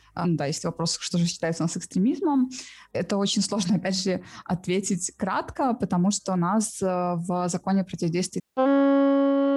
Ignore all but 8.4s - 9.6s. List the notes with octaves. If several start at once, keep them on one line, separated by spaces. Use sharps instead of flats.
C4
C#4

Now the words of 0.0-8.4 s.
Да, есть вопрос, что же считается у нас экстремизмом. Это очень сложно, опять же, ответить кратко, потому что у нас э, в законе противодействия